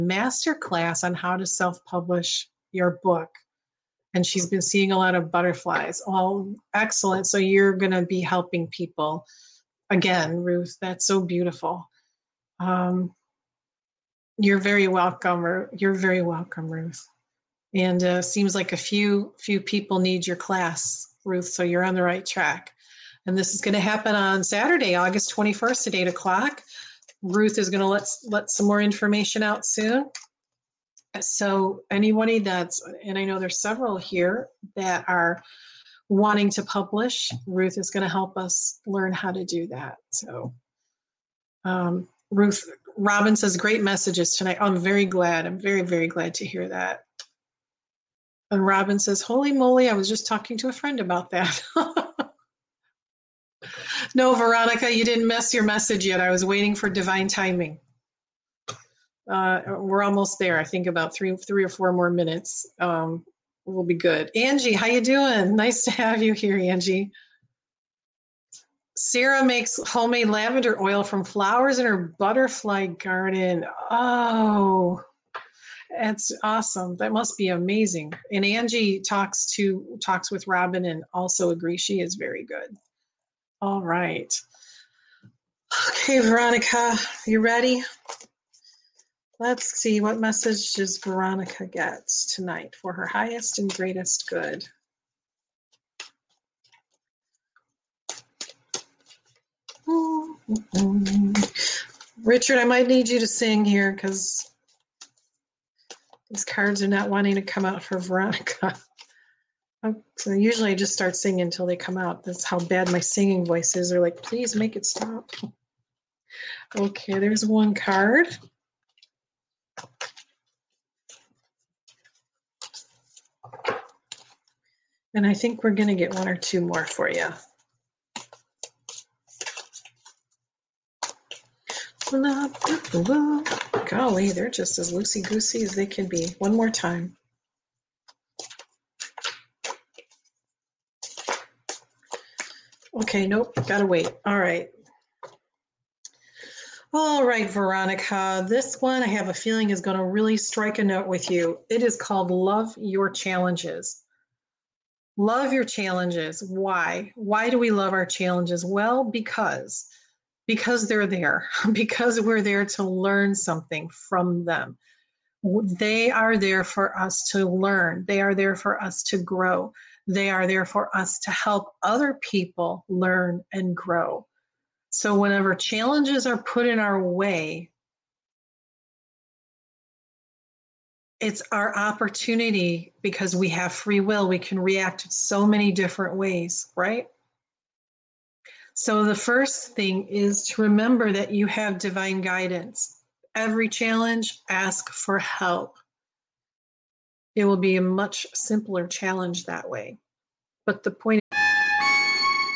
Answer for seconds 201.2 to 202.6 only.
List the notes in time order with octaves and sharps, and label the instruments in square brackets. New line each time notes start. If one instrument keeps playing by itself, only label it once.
[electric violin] G#5 A6
C#6 C#7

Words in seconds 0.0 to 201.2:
master class on how to self publish your book. And she's been seeing a lot of butterflies. All excellent. So you're going to be helping people again, Ruth. That's so beautiful. Um, you're very welcome. You're very welcome, Ruth. And uh, seems like a few few people need your class, Ruth. So you're on the right track. And this is going to happen on Saturday, August 21st at 8 o'clock. Ruth is going to let let some more information out soon. So anybody that's and I know there's several here that are wanting to publish, Ruth is going to help us learn how to do that. So, um, Ruth Robin says, great messages tonight. I'm very glad. I'm very, very glad to hear that. And Robin says, holy moly, I was just talking to a friend about that. no, Veronica, you didn't miss your message yet. I was waiting for divine timing. Uh, we're almost there. I think about three, three or four more minutes. Um, will be good. Angie, how you doing? Nice to have you here, Angie. Sarah makes homemade lavender oil from flowers in her butterfly garden. Oh, that's awesome. That must be amazing. And Angie talks to talks with Robin and also agrees she is very good. All right. Okay, Veronica, you ready? Let's see what message does Veronica get tonight for her highest and greatest good. Richard, I might need you to sing here because these cards are not wanting to come out for Veronica. Oh, so usually I just start singing until they come out. That's how bad my singing voice is. They're like, please make it stop. Okay, there's one card. And I think we're going to get one or two more for you. Golly, they're just as loosey goosey as they can be. One more time. Okay, nope, gotta wait. All right. All right, Veronica. This one I have a feeling is going to really strike a note with you. It is called Love Your Challenges. Love your challenges. Why? Why do we love our challenges? Well, because because they're there, because we're there to learn something from them. They are there for us to learn, they are there for us to grow, they are there for us to help other people learn and grow. So, whenever challenges are put in our way, it's our opportunity because we have free will. We can react so many different ways, right? So, the first thing is to remember that you have divine guidance. Every challenge, ask for help. It will be a much simpler challenge that way. But the point